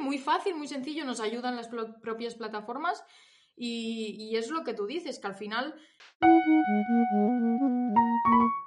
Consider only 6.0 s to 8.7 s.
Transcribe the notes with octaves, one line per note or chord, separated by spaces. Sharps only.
E4 F#5
D#4
G#3
A#3
G#3
B3
A#3
C#4
B3
G#3
A#3 A#5
A#3 C#6
B5
C#6